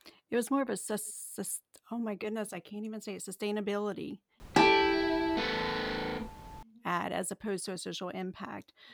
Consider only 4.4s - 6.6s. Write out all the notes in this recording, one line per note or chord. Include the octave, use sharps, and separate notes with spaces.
E4 G4 A5
A3 B3